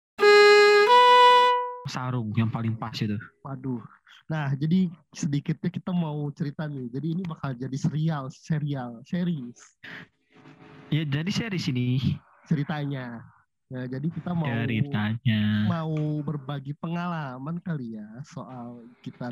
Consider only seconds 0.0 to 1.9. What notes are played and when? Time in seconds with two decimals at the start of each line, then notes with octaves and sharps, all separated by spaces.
0.20 G#4
0.88 B4